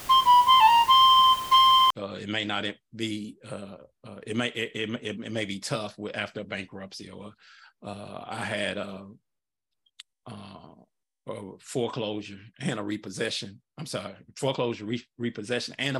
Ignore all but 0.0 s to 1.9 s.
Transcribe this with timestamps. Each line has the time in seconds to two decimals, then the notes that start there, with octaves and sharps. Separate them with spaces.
0.08 C6
0.25 B5
0.46 C6
0.60 A5
0.67 A#5
0.87 C6
1.51 C6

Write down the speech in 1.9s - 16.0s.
Uh, it may not be. Uh, uh it may it, it, it, may be tough with, after bankruptcy. Or uh, I had a, uh, a, foreclosure and a repossession. I'm sorry, foreclosure, re- repossession, and a